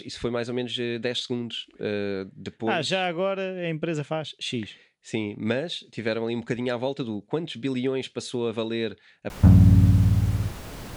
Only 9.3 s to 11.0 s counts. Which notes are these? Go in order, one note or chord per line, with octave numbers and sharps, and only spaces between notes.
A1 F#2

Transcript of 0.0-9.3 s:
Isso foi mais ou menos 10 eh, segundos uh, depois. Ah, já agora a empresa faz X. Sim, mas tiveram ali um bocadinho à volta do quantos bilhões passou a valer a